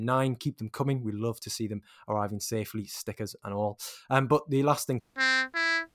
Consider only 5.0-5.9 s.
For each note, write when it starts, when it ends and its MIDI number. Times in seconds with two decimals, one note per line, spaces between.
5.18 5.42 60
5.54 5.80 64